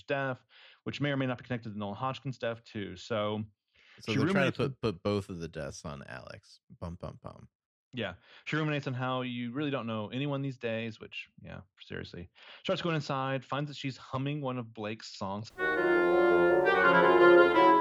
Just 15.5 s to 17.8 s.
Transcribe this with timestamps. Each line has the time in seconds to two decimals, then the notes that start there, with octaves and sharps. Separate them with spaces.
15.59 D#2 F#4
15.77 D#3 F#3 F4
15.94 F2
16.12 D3 F#3
16.30 F2
16.49 D3 F#3
16.65 F#2 G4
16.74 F#4
16.84 C#3 F3 F4
16.93 E4
17.02 F#2 F4
17.19 C#3 F3 F4
17.37 F2 F4
17.54 C#3 F#3 E4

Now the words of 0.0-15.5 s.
death, which may or may not be connected to Nolan Hotchkiss's death too. So So She they're trying to put, put both of the deaths on Alex. Bum bum bum. yeah, she ruminates on how you really don't know anyone these days. Which yeah, seriously, starts going inside, finds that she's humming one of Blake's songs.